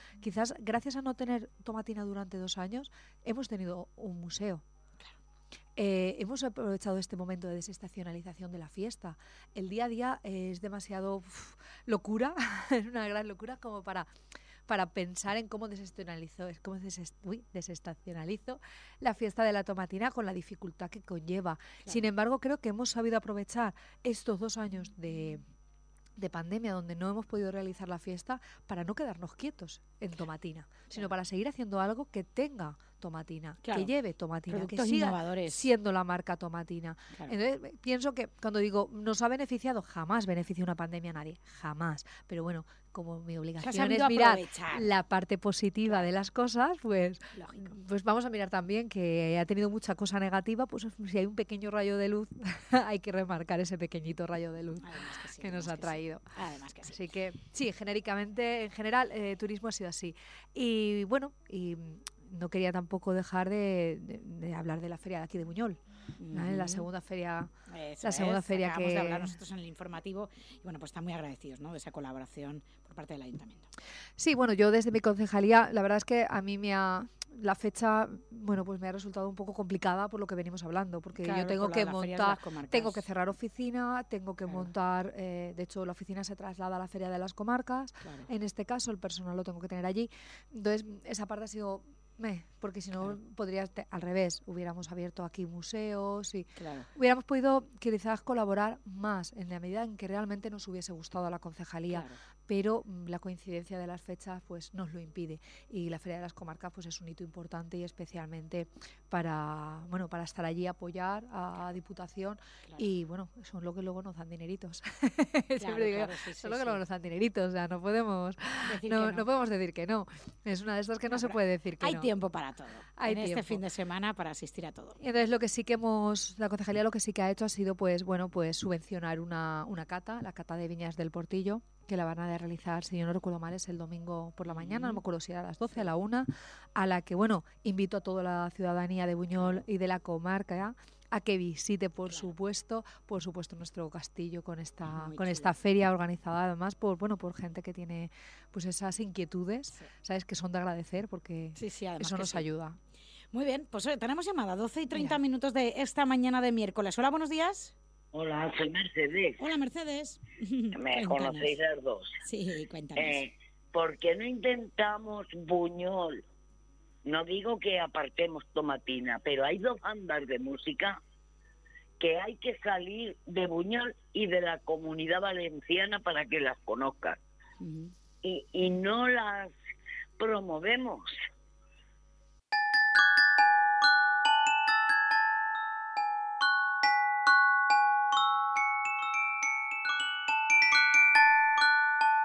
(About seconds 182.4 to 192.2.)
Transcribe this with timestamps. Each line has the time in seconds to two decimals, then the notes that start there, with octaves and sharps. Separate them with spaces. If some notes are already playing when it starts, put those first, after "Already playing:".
182.52 G#5 A6
182.74 A6
182.95 D6 F#6 G#6
183.17 A6
183.38 G#5
183.82 D6 F#6
184.25 A5 F#7
184.47 E7
184.68 E6 A6
184.89 G#6
185.11 A5 A6
185.55 E6
185.97 G#5
186.41 C#6 F#6
186.83 G#5 B6
187.27 C#6 F#6
187.70 G#5
188.12 C#6 E6
188.56 G#5 C#7
188.85 E7
188.99 C#6 E6
189.14 D7
189.42 A5 C#7
189.71 E7
189.85 D6 F#6
190.00 F#7
190.28 A5 E7
190.50 D7
190.62 B6
190.72 D6 F#6 C#7
190.94 D7
191.15 A5 A6
191.58 D6 F#6
192.01 A5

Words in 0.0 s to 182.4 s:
Quizás gracias a no tener Tomatina durante dos años, hemos tenido un museo. Eh, hemos aprovechado este momento de desestacionalización de la fiesta. El día a día es demasiado locura, es una gran locura como para para pensar en cómo desestacionalizo, cómo desestacionalizo la fiesta de la tomatina con la dificultad que conlleva. Sin embargo, creo que hemos sabido aprovechar estos dos años de, de pandemia donde no hemos podido realizar la fiesta para no quedarnos quietos en tomatina, sino para seguir haciendo algo que tenga tomatina, que lleve tomatina, que siga siendo la marca tomatina. Entonces, pienso que cuando digo nos ha beneficiado, jamás beneficia una pandemia a nadie, jamás. Pero bueno, como mi obligación es mirar la parte positiva de las cosas, pues, pues vamos a mirar también que ha tenido mucha cosa negativa, pues si hay un pequeño rayo de luz, hay que remarcar ese pequeñito rayo de luz que, nos ha traído. Además que sí. Así que sí, genéricamente, en general, eh, turismo ha sido así. Y bueno, y no quería tampoco dejar de, hablar de la feria de aquí de Buñol. La segunda feria, la segunda feria que de hablar nosotros en el informativo y bueno, pues están muy agradecidos, ¿no? De esa colaboración por parte del ayuntamiento. Sí, bueno, yo desde mi concejalía, la verdad es que a mí me ha la fecha, bueno, pues me ha resultado un poco complicada por lo que venimos hablando, porque yo tengo que montar, tengo que cerrar oficina, tengo que montar, eh, de hecho la oficina se traslada a la feria de las comarcas, en este caso el personal lo tengo que tener allí, entonces esa parte ha sido porque si no podrías, al revés, hubiéramos abierto aquí museos y hubiéramos podido quizás colaborar más en la medida en que realmente nos hubiese gustado a la concejalía, pero mm, la coincidencia de las fechas pues nos lo impide. Y la Feria de las Comarcas pues es un hito importante y especialmente para bueno para estar allí apoyar a, Diputación. Y bueno son lo que luego nos dan dineritos. Siempre digo son lo que luego nos dan dineritos o sea no podemos no, no. podemos decir que no. Es una de estas que no, se puede decir que hay no. tiempo para todo. Hay en este fin de semana para asistir a todo. Y entonces lo que sí que hemos, la concejalía lo que sí que ha hecho ha sido pues bueno pues subvencionar una, una cata, la cata de viñas del Portillo, que la van a realizar, si yo no recuerdo mal, es el domingo por la mañana, no me acuerdo si era a las 12, a la 1, a la que, bueno, invito a toda la ciudadanía de Buñol y de la comarca a que visite, por supuesto, por supuesto nuestro castillo con esta con esta feria organizada además por bueno por gente que tiene pues esas inquietudes, sabes que son de agradecer porque eso nos ayuda. Muy bien, pues tenemos llamada 12 y 30 minutos de esta mañana de miércoles. Hola, buenos días. Hola, soy Mercedes. Hola, Mercedes. Me conocéis las dos. Sí, cuéntanos. Eh, ¿Por qué no intentamos Buñol? No digo que apartemos Tomatina, pero hay dos bandas de música que hay que salir de Buñol y de la comunidad valenciana para que las conozcan. y, y no las promovemos.